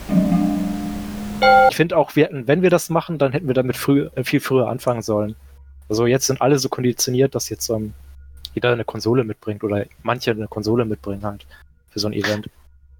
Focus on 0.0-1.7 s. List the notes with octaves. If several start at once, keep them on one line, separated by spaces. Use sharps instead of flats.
F3 F#3 G#3
G#3
C5 G5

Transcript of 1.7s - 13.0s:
Ich finde auch, wir hätten, wenn wir das machen, dann hätten wir damit früh, äh, viel früher anfangen sollen. Also jetzt sind alle so konditioniert, dass jetzt ähm, jeder eine Konsole mitbringt oder manche eine Konsole mitbringen halt für so ein Event.